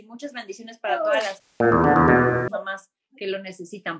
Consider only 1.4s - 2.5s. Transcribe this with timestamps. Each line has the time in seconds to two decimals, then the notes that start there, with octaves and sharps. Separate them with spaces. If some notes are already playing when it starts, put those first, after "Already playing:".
1.60 A#2
1.72 E2
1.84 D3
1.96 E2
2.08 B2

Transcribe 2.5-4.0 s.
mamás que lo necesitan,